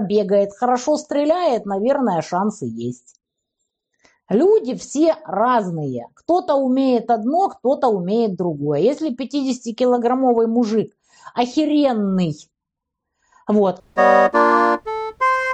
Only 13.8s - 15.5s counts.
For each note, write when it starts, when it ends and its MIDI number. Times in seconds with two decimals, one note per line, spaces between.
13.97 14.26 55
13.97 14.26 59
13.97 14.26 73
13.97 14.26 75
14.34 14.74 58
14.34 14.74 62
14.34 14.74 65
14.34 14.74 74
14.86 15.09 69
15.21 15.52 72
15.21 15.52 84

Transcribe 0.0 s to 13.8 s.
бегает, хорошо стреляет, наверное, шансы есть. Люди все разные. Кто-то умеет одно, кто-то умеет другое. Если 50-килограммовый мужик охеренный, вот,